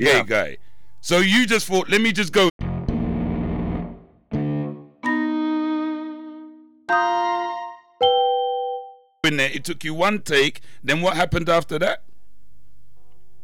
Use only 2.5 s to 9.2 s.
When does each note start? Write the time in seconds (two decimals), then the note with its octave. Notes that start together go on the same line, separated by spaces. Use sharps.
2.61 F1
2.88 E1 A#1 D#2 A3
4.33 D3 A3
5.03 B3 D#4 B5 A#6
6.89 F4 A#5 C6 D#6 G6
8.01 B4 G5 G7